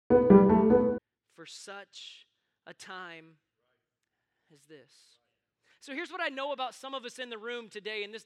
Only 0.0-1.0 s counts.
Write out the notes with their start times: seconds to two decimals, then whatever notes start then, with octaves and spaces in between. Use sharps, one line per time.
0.10 B3
0.30 G3
0.49 A3
0.70 B3